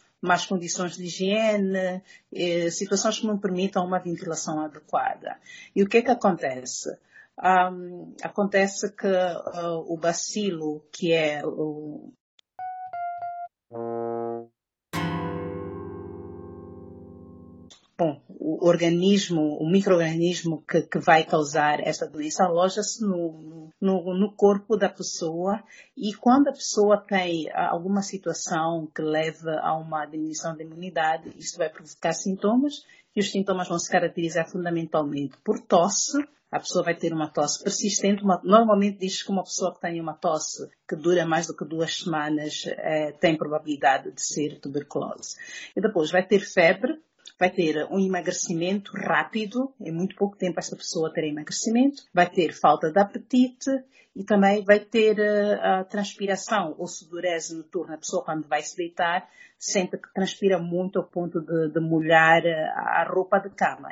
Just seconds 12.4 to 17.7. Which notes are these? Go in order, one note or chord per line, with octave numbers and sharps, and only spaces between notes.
F#5
F5
F5
A#2
E2 G2 F3 B4 F#5 C6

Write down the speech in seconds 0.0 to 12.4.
más condições de higiene, eh, situações que não permitam uma ventilação adequada. E o que é que acontece? Um, acontece que uh, o bacilo, que é o,